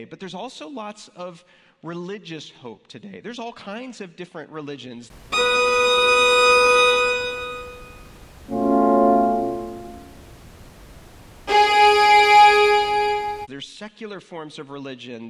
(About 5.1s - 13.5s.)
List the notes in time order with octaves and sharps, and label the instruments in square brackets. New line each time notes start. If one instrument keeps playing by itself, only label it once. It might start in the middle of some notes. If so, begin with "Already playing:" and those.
[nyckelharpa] B4 D#6
[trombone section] B2 A3 C#4 [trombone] F4
[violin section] G#4 D7